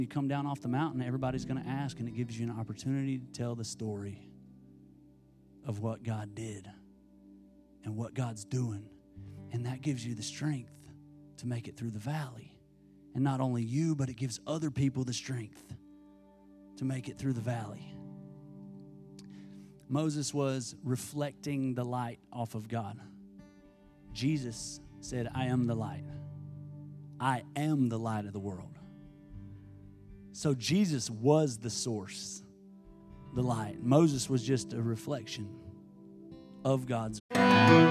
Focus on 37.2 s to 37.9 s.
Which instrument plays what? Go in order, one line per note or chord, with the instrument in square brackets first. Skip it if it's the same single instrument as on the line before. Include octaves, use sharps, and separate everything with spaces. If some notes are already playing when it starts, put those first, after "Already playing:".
[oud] G2 [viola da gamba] B3
[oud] A2
E3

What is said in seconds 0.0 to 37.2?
you come down off the mountain, everybody's going to ask, and it gives you an opportunity to tell the story of what God did and what God's doing. And that gives you the strength to make it through the valley. And not only you, but it gives other people the strength to make it through the valley. Moses was reflecting the light off of God. Jesus said, I am the light. I am the light of the world. So Jesus was the source the light. Moses was just a reflection of God's